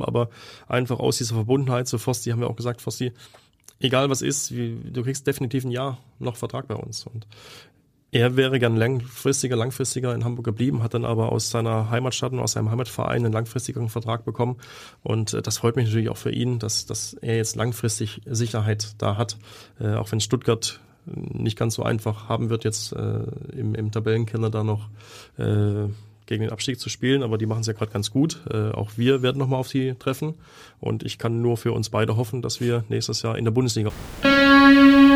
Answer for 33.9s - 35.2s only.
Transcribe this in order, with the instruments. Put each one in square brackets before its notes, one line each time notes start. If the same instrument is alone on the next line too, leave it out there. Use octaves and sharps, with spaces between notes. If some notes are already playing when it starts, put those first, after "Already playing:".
[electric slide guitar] C#4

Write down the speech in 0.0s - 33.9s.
Aber einfach aus dieser Verbundenheit zu Fosti haben wir auch gesagt, Fosti, egal was ist, wie, du kriegst definitiv ein Jahr noch Vertrag bei uns. Und er wäre gern langfristiger, langfristiger in Hamburg geblieben, hat dann aber aus seiner Heimatstadt und aus seinem Heimatverein einen langfristigeren Vertrag bekommen. Und äh, das freut mich natürlich auch für ihn, dass, dass er jetzt langfristig Sicherheit da hat. Äh, auch wenn Stuttgart nicht ganz so einfach haben wird, jetzt äh, im, im Tabellenkeller da noch äh, gegen den Abstieg zu spielen, aber die machen es ja gerade ganz gut. Äh, auch wir werden nochmal auf sie treffen und ich kann nur für uns beide hoffen, dass wir nächstes Jahr in der Bundesliga